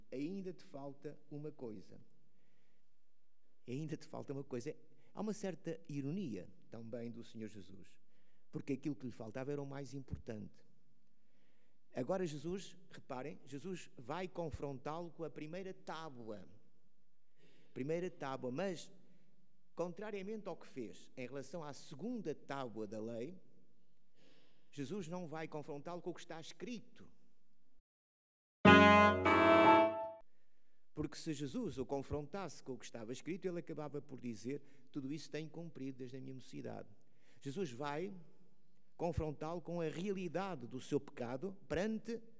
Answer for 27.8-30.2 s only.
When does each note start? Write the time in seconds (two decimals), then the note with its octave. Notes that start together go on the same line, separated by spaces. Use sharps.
28.65 F#2 G#3
29.24 G#2 A3 E4
29.65 E5 A5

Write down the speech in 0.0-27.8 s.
Ainda te falta uma coisa. Ainda te falta uma coisa. Há uma certa ironia também do Senhor Jesus, porque aquilo que lhe faltava era o mais importante. Agora Jesus, reparem, Jesus vai confrontá-lo com a primeira tábua. Primeira tábua, mas contrariamente ao que fez em relação à segunda tábua da lei, Jesus não vai confrontá-lo com o que está escrito.